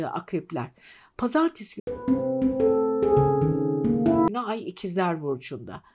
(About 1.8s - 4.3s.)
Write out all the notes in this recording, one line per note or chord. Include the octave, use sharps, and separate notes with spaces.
B4
C4
C4
A4
G#4
C#3
D#3
A#3
E4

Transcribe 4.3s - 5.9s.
günü ay ikizler burcunda.